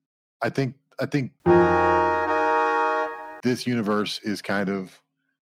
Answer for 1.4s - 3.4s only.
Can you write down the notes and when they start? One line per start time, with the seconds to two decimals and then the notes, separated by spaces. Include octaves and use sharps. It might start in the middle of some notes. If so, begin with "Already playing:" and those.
1.45 F2 D#4 F#4 A#4 D#5 G#5
2.26 D#4 F#4 A#4 D#5 G#5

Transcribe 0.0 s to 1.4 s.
I think I think